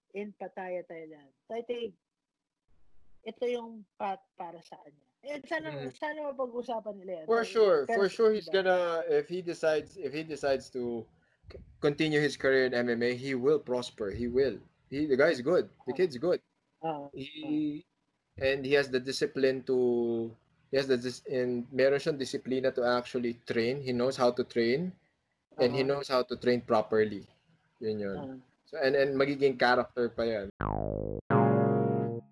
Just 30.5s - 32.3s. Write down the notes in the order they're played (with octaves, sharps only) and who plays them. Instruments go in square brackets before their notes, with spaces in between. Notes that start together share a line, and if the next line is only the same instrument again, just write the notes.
[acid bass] G#1
[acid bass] A#2 [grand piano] C#3 F#3 G#3